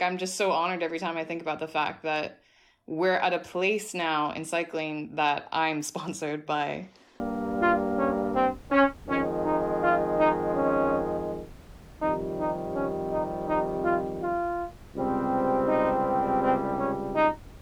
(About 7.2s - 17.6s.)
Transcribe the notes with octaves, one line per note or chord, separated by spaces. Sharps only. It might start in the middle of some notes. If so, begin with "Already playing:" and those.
Already playing: G2 G3 A#3
F4
C#4
C4
C#4
F2 D#3 G#3 C#4
D#4
F4
D#4
C#4
F2 C3 D#3 G3 D#4
D#4
C#4
D#4
D#4
F4
F4
C#2 C3 G3 C4
D#4
C4
C#4
D#4